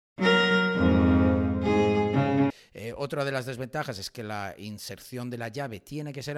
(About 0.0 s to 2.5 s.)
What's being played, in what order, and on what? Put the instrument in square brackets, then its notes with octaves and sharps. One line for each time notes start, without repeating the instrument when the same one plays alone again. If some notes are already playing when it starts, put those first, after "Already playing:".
[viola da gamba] F#3 A#4
F2 G#2
G#2 G#4
C#3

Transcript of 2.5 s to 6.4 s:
Eh, otra de las desventajas es que la inserción de la llave tiene que ser